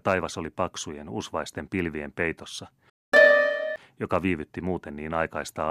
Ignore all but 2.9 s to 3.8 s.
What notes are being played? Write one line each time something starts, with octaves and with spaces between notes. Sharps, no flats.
D5 D#5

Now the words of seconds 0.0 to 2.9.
taivas oli paksujen, usvaisten pilvien peitossa,